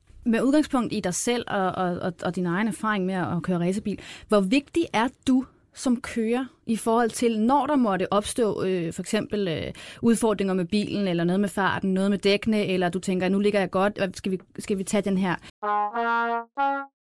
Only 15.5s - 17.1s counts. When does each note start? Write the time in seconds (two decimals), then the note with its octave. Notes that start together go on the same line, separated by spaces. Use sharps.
15.62 G#3
15.94 A#3
16.57 C#4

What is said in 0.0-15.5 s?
med udgangspunkt i dig selv og, og, og, og din egen erfaring med at køre racerbil, hvor vigtig er du som kører i forhold til, når der måtte opstå øh, for eksempel øh, udfordringer med bilen, eller noget med farten, noget med dækkene, eller du tænker, nu ligger jeg godt, skal vi, skal vi tage den her